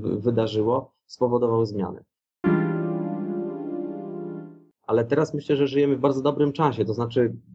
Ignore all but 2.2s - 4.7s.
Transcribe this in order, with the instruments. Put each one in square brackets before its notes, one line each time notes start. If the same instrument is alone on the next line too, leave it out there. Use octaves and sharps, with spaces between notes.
[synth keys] E3 G3 G#3 C#4 D4 F4